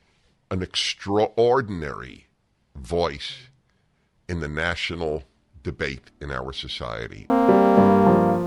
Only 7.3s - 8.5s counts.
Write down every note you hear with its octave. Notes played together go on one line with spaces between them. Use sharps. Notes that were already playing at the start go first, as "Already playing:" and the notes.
Already playing: A#3 C4
G3
G2
F3